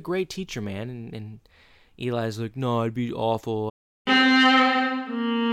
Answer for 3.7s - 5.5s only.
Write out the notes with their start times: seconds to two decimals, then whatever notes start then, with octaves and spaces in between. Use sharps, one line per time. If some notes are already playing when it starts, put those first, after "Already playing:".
4.07 C4
5.09 A#3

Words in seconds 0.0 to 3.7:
great teacher, man." And, and Eli's like, "No, I'd be awful.